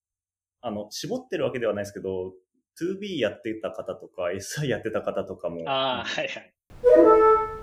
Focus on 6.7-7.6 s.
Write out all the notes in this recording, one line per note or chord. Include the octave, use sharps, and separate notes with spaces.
B4
D#5
E4
A4